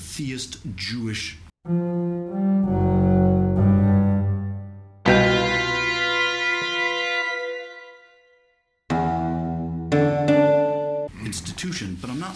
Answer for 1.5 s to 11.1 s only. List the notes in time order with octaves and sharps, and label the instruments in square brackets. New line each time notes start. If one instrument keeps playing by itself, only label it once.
[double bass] F3
G3
F#1 F#3
G2
[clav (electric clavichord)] C2 B2 G5 [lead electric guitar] F4 F5 [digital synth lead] B4 [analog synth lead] B6
[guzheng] E2
D3
D4